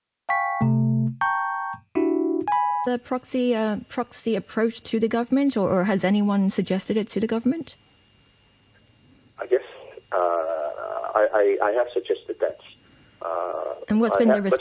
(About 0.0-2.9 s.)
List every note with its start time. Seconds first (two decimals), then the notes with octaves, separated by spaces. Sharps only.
0.29 F5 G5 G#5 C#6 B6
0.61 C3 A3
1.21 G5 A5 A#5 C#6 G6
1.95 D4 E4 F#4 G4
2.48 G#5 B5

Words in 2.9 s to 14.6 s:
uh, proxy uh, proxy approach to the government, or, or has anyone suggested it to the government? I guess uh, I, I, I have suggested that. Uh, And what's I been the have- But